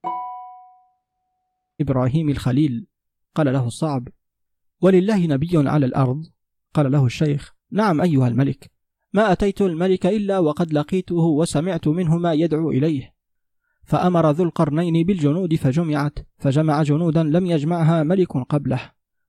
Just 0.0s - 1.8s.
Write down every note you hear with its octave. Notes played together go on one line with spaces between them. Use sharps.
F#5 B5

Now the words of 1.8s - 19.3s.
إبراهيم الخليل. قال له الصعب. ولله نبي على الأرض. قال له الشيخ. نعم أيها الملك. ما أتيت الملك إلا وقد لقيته وسمعت منه ما يدعو إليه. فأمر ذو القرنين بالجنود فجمعت فجمع جنودا لم يجمعها ملك قبله.